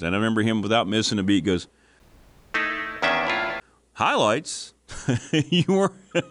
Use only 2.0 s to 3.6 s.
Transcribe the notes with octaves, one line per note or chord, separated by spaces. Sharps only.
A3 D#4 E4
E2 D#3 C#4 D4 E5
A2 E4 F4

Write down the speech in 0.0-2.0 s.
And I remember him without missing a beat goes,